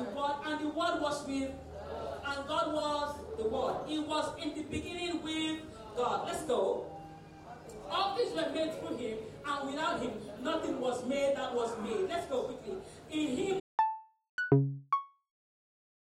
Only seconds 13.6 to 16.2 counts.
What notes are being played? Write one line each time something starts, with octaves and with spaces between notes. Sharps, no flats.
A5
F#6
C#3
C#6